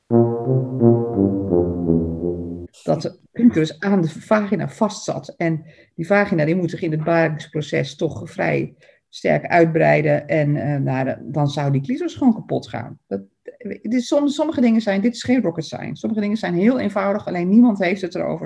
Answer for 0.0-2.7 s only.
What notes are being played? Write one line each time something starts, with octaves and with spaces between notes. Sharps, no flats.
A#2
C3
A#2
G2
F2
E2
F2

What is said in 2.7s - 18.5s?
dat de clitoris aan de vagina vastzat. En die vagina die moet zich in het baringsproces toch vrij sterk uitbreiden. En nou, dan zou die clitoris gewoon kapot gaan. Dat, sommige dingen zijn, dit is geen rocket science. Sommige dingen zijn heel eenvoudig, alleen niemand heeft het erover.